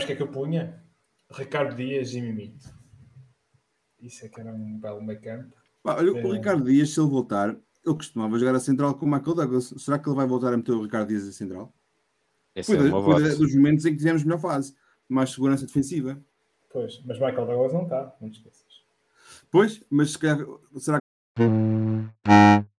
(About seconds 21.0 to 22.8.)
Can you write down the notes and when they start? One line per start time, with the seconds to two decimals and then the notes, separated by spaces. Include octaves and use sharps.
21.39 A#2
21.48 A2
22.28 G#2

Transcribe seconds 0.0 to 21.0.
o que é que eu punha? Ricardo Dias e Mimito. Isso é que era um belo meio campo. Olha, é... o Ricardo Dias, se ele voltar, ele costumava jogar a central com o Michael Douglas. Será que ele vai voltar a meter o Ricardo Dias a central? Esse cuida, é dos momentos em que tivemos melhor fase, mais segurança defensiva. Pois, mas Michael Douglas não está, não te esqueças. Pois, mas calhar, será